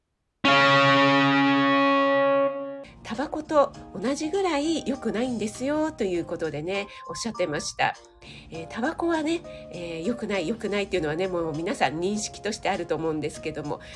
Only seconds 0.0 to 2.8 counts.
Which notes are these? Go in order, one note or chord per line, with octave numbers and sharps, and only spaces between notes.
C#4 F5